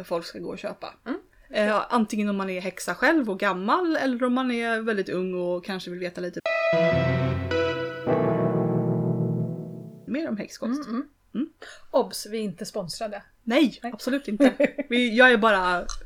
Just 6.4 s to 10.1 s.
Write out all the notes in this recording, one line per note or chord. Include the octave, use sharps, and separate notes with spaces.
D#5 E5
E3 F3 B4
F#2 C3
E4 B4
B2 D#3 E3 F#3 A3